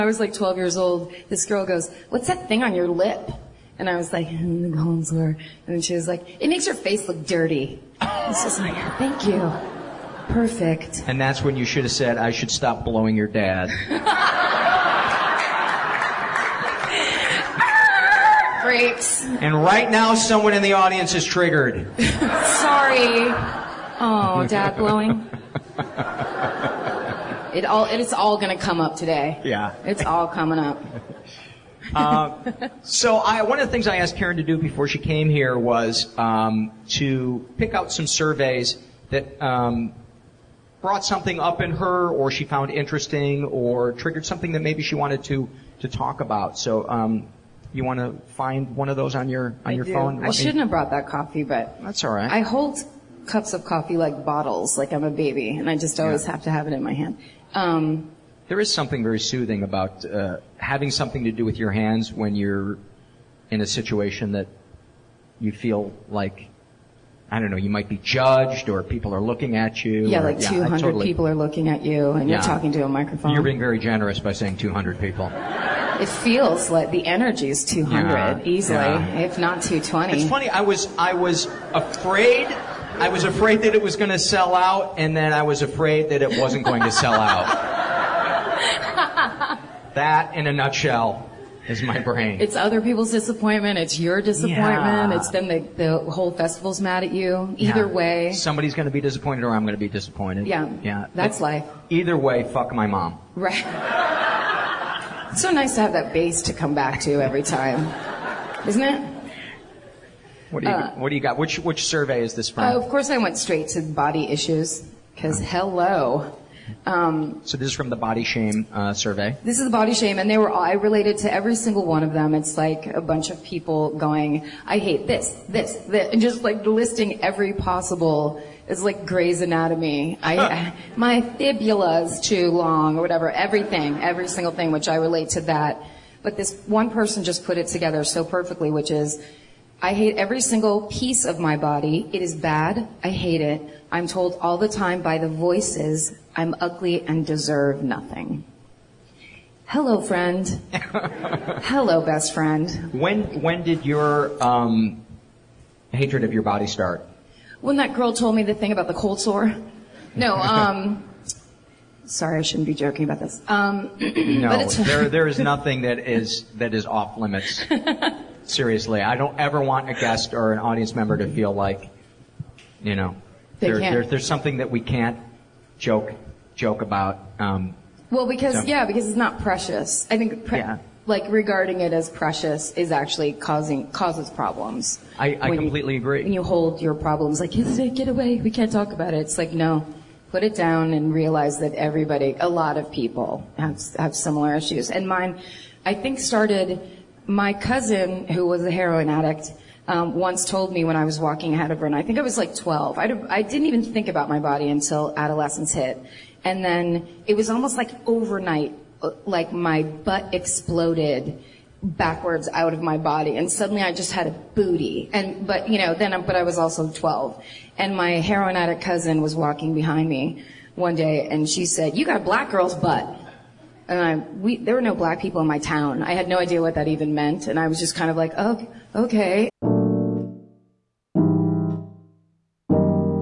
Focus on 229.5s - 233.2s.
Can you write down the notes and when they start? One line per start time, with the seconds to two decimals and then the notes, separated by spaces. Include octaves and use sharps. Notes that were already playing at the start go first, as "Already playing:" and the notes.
229.62 A#2 F#3 A3 D4
231.15 G#2 E3 G3
232.69 F#2 D#3 G3 A#3 D#4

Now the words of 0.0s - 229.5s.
was like 12 years old, this girl goes, what's that thing on your lip? And I was like, "Hmm, the cold were. And she was like, it makes your face look dirty. It's just like, thank you. Perfect. And that's when you should have said, "I should stop blowing your dad." Grapes. and right now, someone in the audience is triggered. Sorry. Oh, dad blowing. It all, it's all gonna come up today. Yeah. It's all coming up. Uh, so I, one of the things I asked Karen to do before she came here was um, to pick out some surveys that um, brought something up in her, or she found interesting, or triggered something that maybe she wanted to to talk about. So um, you want to find one of those on your on I your do. phone? I Let me- shouldn't have brought that coffee, but That's all right. I hold cups of coffee like bottles, like I'm a baby, and I just always have to have it in my hand. Um, There is something very soothing about uh, having something to do with your hands when you're in a situation that you feel like, I don't know, you might be judged or people are looking at you. yeah, or- like I 200 totally- people are looking at you, and you're talking to a microphone. You're being very generous by saying 200 people. it feels like the energy is 200 Yeah, easily, yeah. if not 220. It's funny. I was I was afraid. I was afraid that it was going to sell out, and then I was afraid that it wasn't going to sell out. that, in a nutshell, is my brain. It's other people's disappointment. It's your disappointment. Yeah. It's then the, the whole festival's mad at you. Either Yeah. way, somebody's going to be disappointed, or I'm going to be disappointed. Yeah, yeah. that's life. Either way, fuck my mom. right? It's so nice to have that base to come back to every time, isn't it? What do you Uh, What do you got? Which Which survey is this from? Uh, of course, I went straight to body issues because hello. Um, so this is from the Body Shame uh, survey. This is the body shame, and they were all, I related to every single one of them. It's like a bunch of people going, I hate this, this, this, and just like listing every possible, it's like Grey's Anatomy. I, my fibula's too long, or whatever, everything, every single thing, which I relate to that. But this one person just put it together so perfectly, which is, I hate every single piece of my body. It is bad. I hate it. I'm told all the time by the voices I'm ugly and deserve nothing. Hello, friend. Hello, best friend. When When did your um, hatred of your body start? When that girl told me the thing about the cold sore. No, um, sorry, I shouldn't be joking about this. Um, but No, there there is nothing that is that is off limits. Seriously, I don't ever want a guest or an audience member to feel like, you know, They there, can't. there- there's something that we can't joke joke about. Um, well, because, So- yeah, because it's not precious. I think, pre- Yeah. like, regarding it as precious is actually causing, causes problems. I, I When you- completely agree. when you hold your problems like, "Yes, get away, we can't talk about it. It's like, no, put it down and realize that everybody, a lot of people have, have similar issues. And mine, I think started, my cousin who was a heroin addict, um, once told me when I was walking ahead of her, and I think I was like 12. I, I didn't even think about my body until adolescence hit. And then it was almost like overnight, uh, like my butt exploded backwards out of my body and suddenly I just had a booty and but you know then but I was also 12 and my heroin addict cousin was walking behind me one day and she said you got a black girl's butt and I we there were no black people in my town. I had no idea what that even meant. And I was just kind of like oh okay.